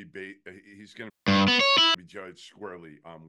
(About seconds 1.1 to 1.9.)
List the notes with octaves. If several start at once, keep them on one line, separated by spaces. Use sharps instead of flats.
G2
B3
C#5
E4